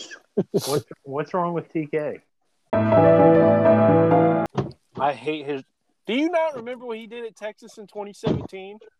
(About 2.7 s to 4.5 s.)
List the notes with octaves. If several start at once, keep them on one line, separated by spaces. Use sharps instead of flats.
A2 E5
E3 E5
D5
E3
D5
A2
A2 E5
E3
E3 F5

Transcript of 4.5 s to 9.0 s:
I hate his. Do you not remember what he did at Texas in 2017?